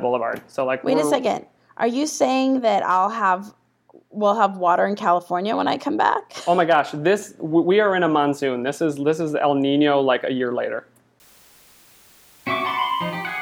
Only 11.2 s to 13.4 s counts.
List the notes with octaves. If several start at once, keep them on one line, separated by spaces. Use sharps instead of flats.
C#4 F#4 E5 C#6 D6
F#5 A5 B5 C6 D6
B5 C6
F3 D#4
G4
G#4 F#5